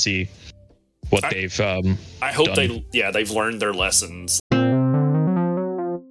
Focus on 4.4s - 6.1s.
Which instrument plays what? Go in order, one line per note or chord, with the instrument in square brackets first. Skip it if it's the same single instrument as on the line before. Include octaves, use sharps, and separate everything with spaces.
[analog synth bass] A#2 [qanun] C4
[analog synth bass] C3
D3
D#3
F#3
F3
F#3
F3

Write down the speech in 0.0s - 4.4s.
see what I- they've. Um, i hope done. they yeah they've learned their lessons